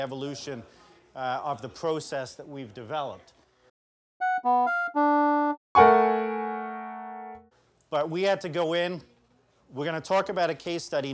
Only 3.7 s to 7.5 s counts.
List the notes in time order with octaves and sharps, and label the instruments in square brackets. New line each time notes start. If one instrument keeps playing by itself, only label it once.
[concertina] F#5
B3
F5
D4
[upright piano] A3 A#4 F#5 G#5 C#6